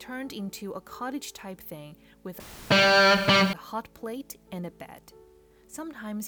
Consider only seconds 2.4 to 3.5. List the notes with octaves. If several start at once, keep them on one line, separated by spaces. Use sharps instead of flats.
G3
G3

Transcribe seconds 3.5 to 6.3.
a hot plate and a bed. Sometimes